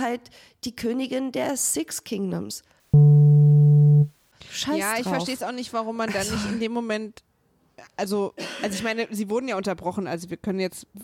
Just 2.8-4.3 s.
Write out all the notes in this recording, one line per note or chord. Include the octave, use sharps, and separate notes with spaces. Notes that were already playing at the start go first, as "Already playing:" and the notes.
D3